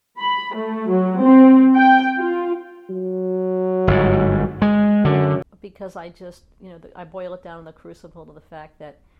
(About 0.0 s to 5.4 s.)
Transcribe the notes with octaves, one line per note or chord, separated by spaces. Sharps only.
B5
A3
F#3
C4
G5
F4
F#3
G1 G#2
G#3
F#2 D3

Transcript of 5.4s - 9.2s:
because I just, you know, I boil it down in the crucible to the fact that